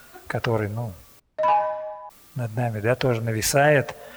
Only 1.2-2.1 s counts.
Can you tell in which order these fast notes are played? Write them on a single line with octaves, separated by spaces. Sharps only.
D#5 B5 G#5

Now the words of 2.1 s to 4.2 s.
над нами да, тоже нависает,